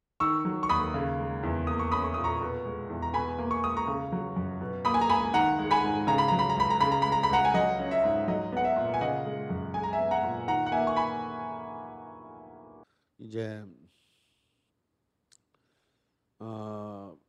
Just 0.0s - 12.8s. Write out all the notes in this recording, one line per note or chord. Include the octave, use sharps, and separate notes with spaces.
D#3 C#6 E6
F#3
C#6
D#2 B5 D#6
C#3
G#3
E2
A#3 D#6
C#6
C#4 B5 D#6
C#6
A#2 D#6
A#5 C#6
B2
G#3
E2
A#5
B2 G#5 B5
A#3
C#6
C#2 D#6
A#5 C#6
C#3
F#3
F#2
B2
A#3 B5 D#6
G#5
A#5
C#2 G#5 B5
D#3 F#5 A#5
G#3
G#5 B5
G#2
C#3 A#5
B5
F#3 A#5
B5
A#5
C#2 B5
A#5
C#3 B5
A#5
G#3 B5
A#5
B5
C#2 F#5 A#5
G#5
F#3 D#5 F#5
C#4
E5
G#2
F#3 D#5
B3 F#5
E5
A#2
G#5
C#3 D#5 F#5
G#3
F#2
G#3 G#5
A#5
E5 G#5
B3
F#5 A#5
A#2
D#3 F#5 A#5
F#5
A#3 E5 G#5
C#6
G#5 B5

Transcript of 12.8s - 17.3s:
이제 어,